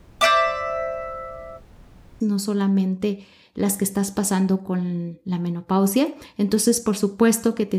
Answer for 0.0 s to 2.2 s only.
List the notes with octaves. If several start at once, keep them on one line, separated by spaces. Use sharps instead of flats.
C5 D5 E5 D6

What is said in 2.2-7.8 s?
no solamente las que estás pasando con la menopausia. Entonces, por supuesto que te